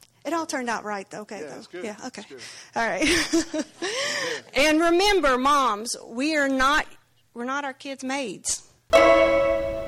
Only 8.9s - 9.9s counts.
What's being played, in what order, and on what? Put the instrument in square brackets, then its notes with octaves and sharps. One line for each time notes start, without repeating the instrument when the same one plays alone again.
[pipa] E4 C#5 E5